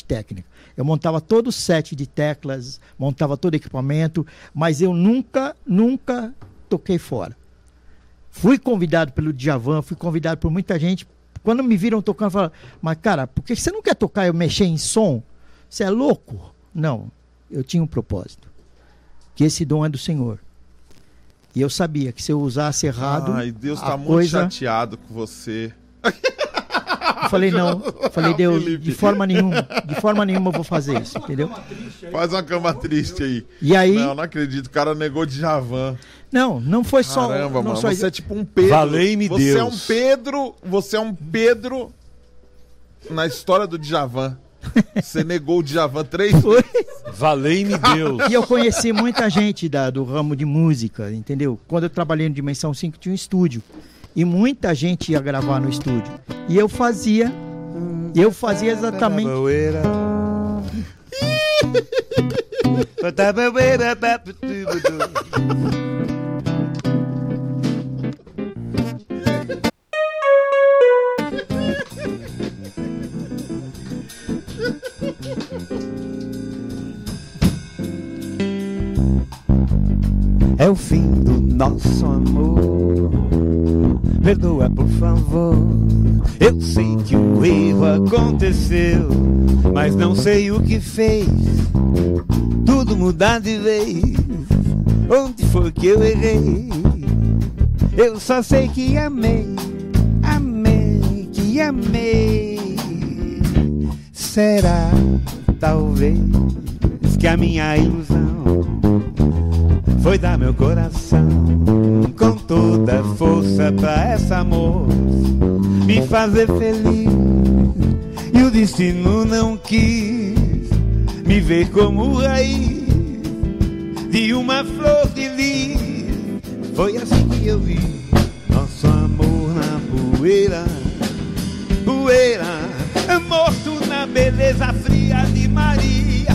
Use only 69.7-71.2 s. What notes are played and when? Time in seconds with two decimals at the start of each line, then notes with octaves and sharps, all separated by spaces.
69.93 D#5
70.22 C#5
70.52 C#5
70.81 B4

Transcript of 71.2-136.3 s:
nosso amor. Perdoa, por favor. Eu sei que o erro aconteceu, mas não sei o que fez. Tudo mudar de vez. Onde foi que eu errei? Eu só sei que amei, amei, que amei. Será, talvez, que a minha ilusão foi dar meu coração com toda força pra essa amor me fazer feliz. E o destino não quis me ver como raiz de uma flor de lis. Foi assim que eu vi nosso amor na poeira, poeira, morto na beleza fria de Maria.